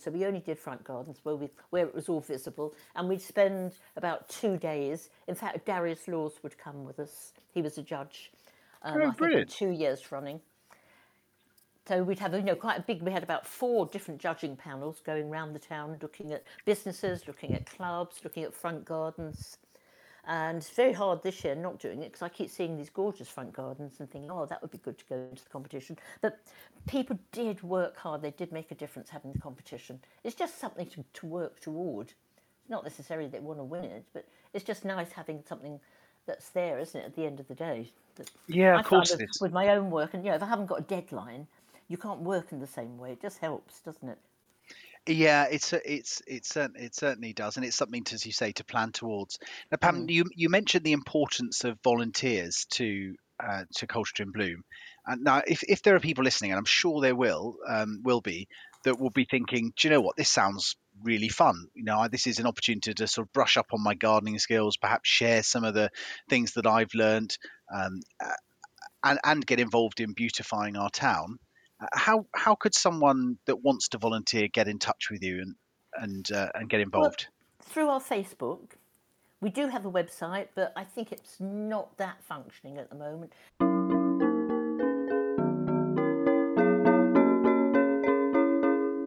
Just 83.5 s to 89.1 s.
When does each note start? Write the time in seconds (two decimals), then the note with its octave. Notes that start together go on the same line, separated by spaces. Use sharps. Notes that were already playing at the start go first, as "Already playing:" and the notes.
83.60 F#3 C#4 E4
83.90 F#3 C#4 E4
84.20 A#3 D#4 A#4
84.49 A#3 D#4 A#4
84.79 C#4 G#4 B4
85.08 C#4 G#4 B4
85.38 D#3 F#3 B3 F#4
85.67 D#3 F#3 B3 F#4
85.96 C#4 E4 A#4 C#5
86.26 C#4 E4 A#4 C#5
86.57 F#3 B3 E4 G#4 C#5
86.85 F#3 B3 E4 G#4 C#5
87.15 A#3 C#4 F#4 C#5
87.44 A#3 C#4 F#4 C#5
87.74 C#4 G#4 C#5
88.04 C#4 G#4 C#5
88.33 C#4 E4 G#4 C#5
88.63 C#4 E4 G#4 C#5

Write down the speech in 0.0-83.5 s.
So we only did front gardens where we where it was all visible, and we'd spend about two days. In fact, Darius Laws would come with us. He was a judge. Um, oh, I think two years running. So we'd have, you know, quite a big. We had about four different judging panels going around the town, looking at businesses, looking at clubs, looking at front gardens. And it's very hard this year not doing it because I keep seeing these gorgeous front gardens and thinking, oh, that would be good to go into the competition. But people did work hard. They did make a difference having the competition. It's just something to, to work toward. It's not necessarily they want to win it, but it's just nice having something that's there, isn't it? At the end of the day. yeah, of I course. With, with my own work, and you know, if I haven't got a deadline, you can't work in the same way. It just helps, doesn't it? Yeah, it's it's it's it certainly does, and it's something to, as you say, to plan towards. Now, Pam, mm. you you mentioned the importance of volunteers to uh, to Colchester Bloom, and now if if there are people listening, and I'm sure there will um, will be, that will be thinking, do you know what, this sounds really fun. You know, this is an opportunity to sort of brush up on my gardening skills, perhaps share some of the things that I've learned, um, and and get involved in beautifying our town how how could someone that wants to volunteer get in touch with you and and uh, and get involved? Well, through our Facebook. We do have a website, but I think it's not that functioning at the moment.